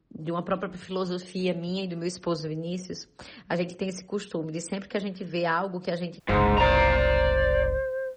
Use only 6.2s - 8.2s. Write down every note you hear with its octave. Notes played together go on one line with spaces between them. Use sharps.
F#1 C2 G#2
C5 D5 A#5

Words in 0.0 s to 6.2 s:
de uma própria filosofia minha e do meu esposo Vinícius, a gente tem esse costume de sempre que a gente vê algo que a gente